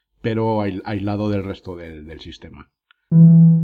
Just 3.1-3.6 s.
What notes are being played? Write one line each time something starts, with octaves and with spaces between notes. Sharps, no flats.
E3